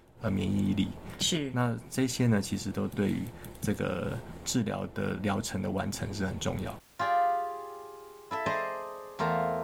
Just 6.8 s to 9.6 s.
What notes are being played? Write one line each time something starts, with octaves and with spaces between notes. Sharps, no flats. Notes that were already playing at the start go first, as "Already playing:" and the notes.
F4 G4 G#4 D5
E4 A4 E5
G#4 C5 D5 D#5 A5 A#5
E2 A3 A#4 C5 F5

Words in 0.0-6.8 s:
呃，免疫力是那这些呢，其实都对于这个治疗的疗程的完成是很重要。